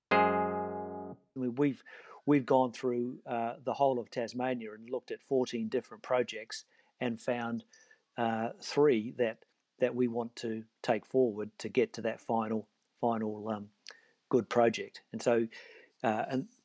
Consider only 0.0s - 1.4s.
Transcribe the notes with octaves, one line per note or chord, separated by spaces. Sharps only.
F#2 G#3 G#4 C5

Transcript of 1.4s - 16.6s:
I mean, we've we've gone through uh, the whole of Tasmania and looked at 14 different projects and found uh, three that that we want to take forward to get to that final final um, good project. And so, uh, and